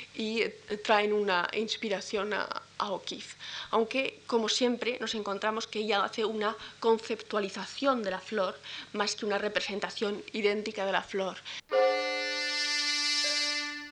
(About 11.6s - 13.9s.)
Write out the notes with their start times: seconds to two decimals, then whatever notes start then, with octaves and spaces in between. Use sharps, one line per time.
11.72 D4 G#4 C5 F#5
13.24 D5